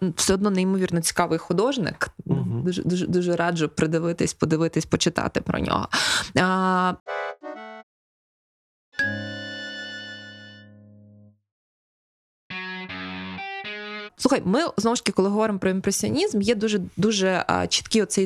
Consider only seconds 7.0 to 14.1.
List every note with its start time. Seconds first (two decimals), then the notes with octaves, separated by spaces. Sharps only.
7.08 G#4 B4 C5 D5 E5 F#5
7.43 D4 D#4 F#4
7.55 A3 E5 F#5
8.99 G#2 C#4 F#6 G#6 A6
12.51 F#3
12.89 F#2
13.38 G4
13.65 G#3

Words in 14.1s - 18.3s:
слухай, ми знову ж таки, коли говоримо про імпресіонізм, є дуже дуже а, чіткий оцей